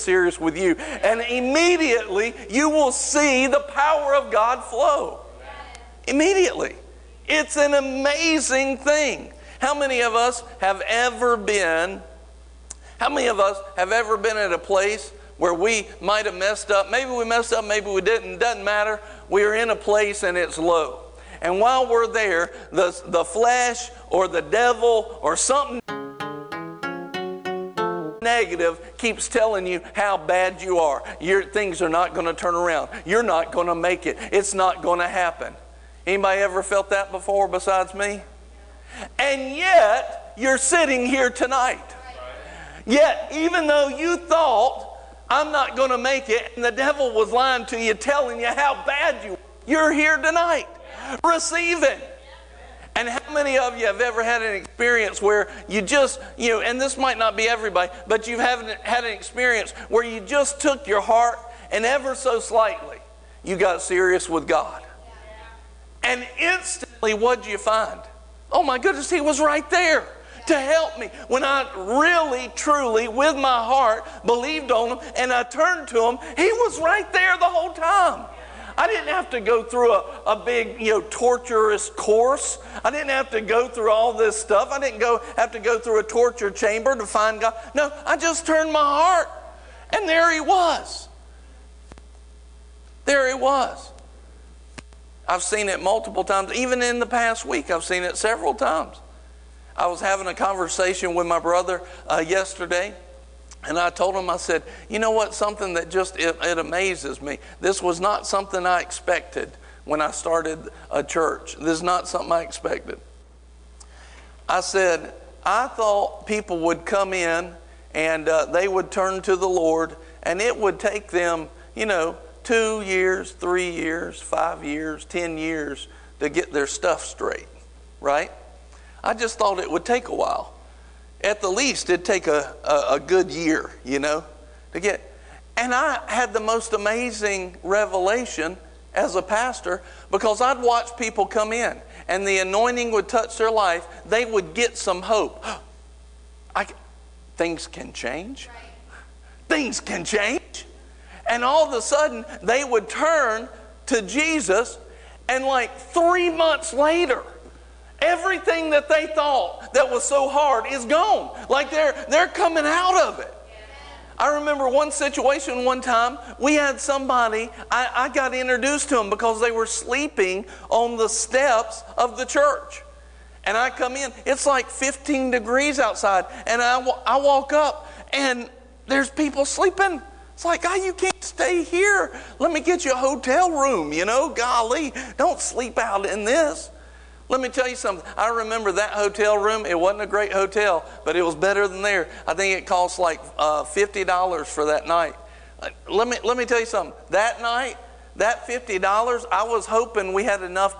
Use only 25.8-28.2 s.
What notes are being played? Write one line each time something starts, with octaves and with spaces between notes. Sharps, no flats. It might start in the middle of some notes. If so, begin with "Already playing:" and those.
C#3 G#3
D3 G#3
E3 G#3
F3 C#4
F#3 F#4
F#3 F#4
F3 A3
D#3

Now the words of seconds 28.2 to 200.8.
negative keeps telling you how bad you are. Your things are not going to turn around. You're not going to make it. It's not going to happen. Anybody ever felt that before besides me? And yet, you're sitting here tonight. Yet, even though you thought I'm not going to make it. And the devil was lying to you, telling you how bad you are. You're here tonight. Receive it. And how many of you have ever had an experience where you just, you know, and this might not be everybody, but you haven't had an experience where you just took your heart and ever so slightly you got serious with God. And instantly, what'd you find? Oh my goodness, He was right there to help me. When I really, truly, with my heart, believed on Him and I turned to Him, He was right there the whole time. I didn't have to go through a, a big, you know, torturous course. I didn't have to go through all this stuff. I didn't go have to go through a torture chamber to find God. No, I just turned my heart, and there He was. There He was. I've seen it multiple times. Even in the past week, I've seen it several times. I was having a conversation with my brother uh, yesterday. And I told him, I said, you know what? Something that just, it, it amazes me. This was not something I expected when I started a church. This is not something I expected. I said, I thought people would come in and uh, they would turn to the Lord and it would take them, you know, two years, three years, five years, ten years to get their stuff straight, right? I just thought it would take a while. At the least, it'd take a, a, a good year, you know, to get. And I had the most amazing revelation as a pastor because I'd watch people come in and the anointing would touch their life. They would get some hope. I, things can change. Things can change. And all of a sudden, they would turn to Jesus, and like three months later, Everything that they thought that was so hard is gone. Like they're, they're coming out of it. I remember one situation one time, we had somebody, I, I, got introduced to them because they were sleeping on the steps of the church. And I come in, it's like 15 degrees outside, and I, I walk up, and there's people sleeping. It's like, oh, you can't stay here. Let me get you a hotel room, you know? Golly, don't sleep out in this. Let me tell you something. I remember that hotel room. It wasn't a great hotel, but it was better than there. I think it cost like uh, $50 for that night. Uh, let me, let me tell you something. That night, that $50, I was hoping we had enough